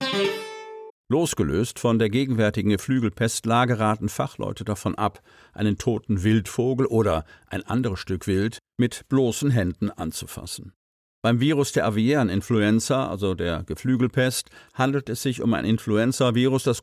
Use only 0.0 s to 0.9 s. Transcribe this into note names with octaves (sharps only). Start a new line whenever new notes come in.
C4
G3
A4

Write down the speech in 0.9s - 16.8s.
Losgelöst von der gegenwärtigen Geflügelpestlage raten Fachleute davon ab, einen toten Wildvogel oder ein anderes Stück Wild mit bloßen Händen anzufassen. Beim Virus der aviären Influenza, also der Geflügelpest, handelt es sich um ein Influenza-Virus, das